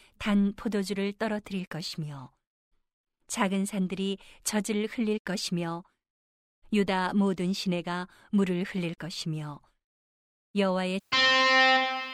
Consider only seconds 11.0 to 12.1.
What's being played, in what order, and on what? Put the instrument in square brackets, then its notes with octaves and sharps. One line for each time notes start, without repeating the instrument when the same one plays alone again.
[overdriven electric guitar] C4